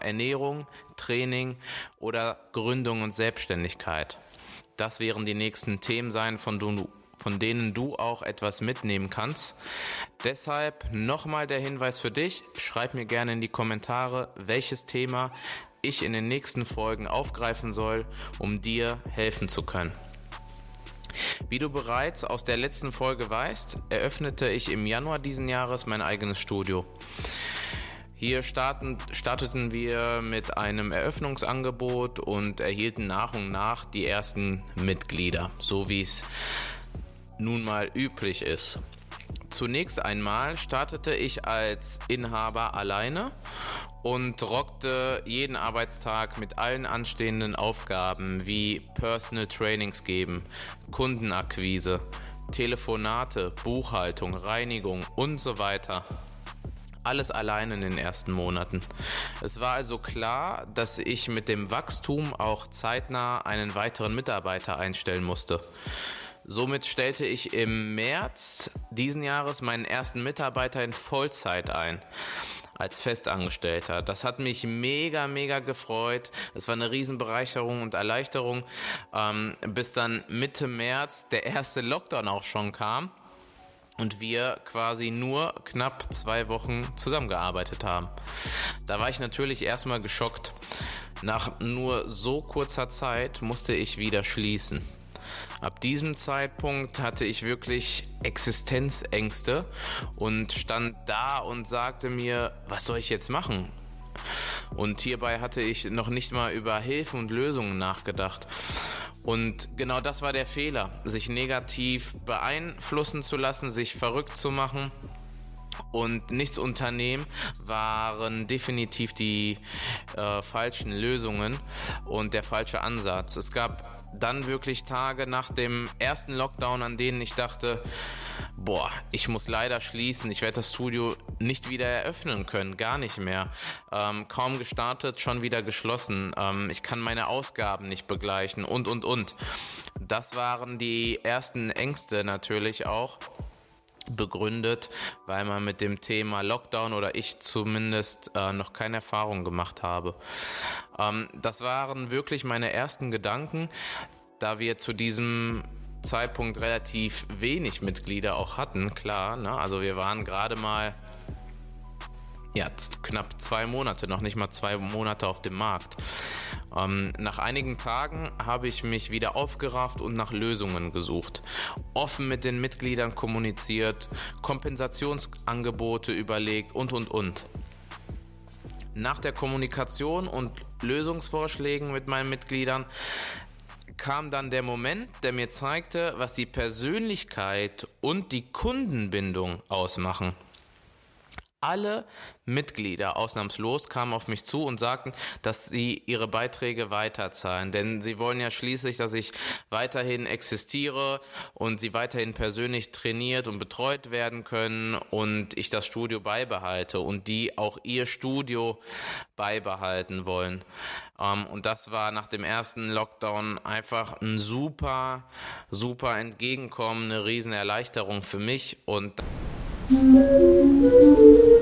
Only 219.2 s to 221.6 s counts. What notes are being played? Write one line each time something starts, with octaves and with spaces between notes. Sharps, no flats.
C4
C#5
F4
C#4
B4
D4
A4
A#4